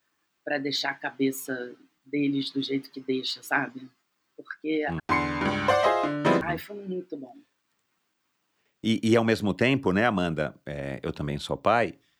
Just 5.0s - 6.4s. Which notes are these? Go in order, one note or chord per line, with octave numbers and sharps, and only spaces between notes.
E2 D3 C6 C7 C#7
C#2 G2
C5 D5 F#5 D6
F4 G#4 C5 D#5 E5
D3
F3 G3 G#3 B3 C4 E4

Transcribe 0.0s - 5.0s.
para deixar a cabeça deles do jeito que deixa, sabe? Porque, uhum.